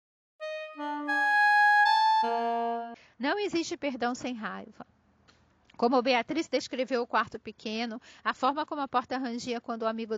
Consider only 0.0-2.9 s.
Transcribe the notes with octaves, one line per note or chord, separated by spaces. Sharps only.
D#5
D4
G#5
A5
A#3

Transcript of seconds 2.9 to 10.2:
Não existe perdão sem raiva. Como Beatriz descreveu o quarto pequeno, a forma como a porta rangia quando o amigo